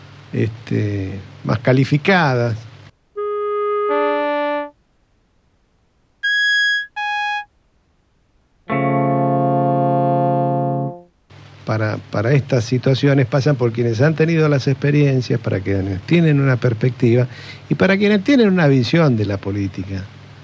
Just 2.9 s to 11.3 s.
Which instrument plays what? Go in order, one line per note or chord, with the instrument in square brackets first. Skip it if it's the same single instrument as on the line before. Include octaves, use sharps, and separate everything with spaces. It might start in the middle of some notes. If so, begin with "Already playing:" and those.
[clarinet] G#4
[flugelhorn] D4
[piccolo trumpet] G#6
G#5
[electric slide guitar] C#3 A3 [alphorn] F3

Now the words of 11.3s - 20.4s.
para, para, estas situaciones pasan por quienes han tenido las experiencias, para quienes tienen una perspectiva y para quienes tienen una visión de la política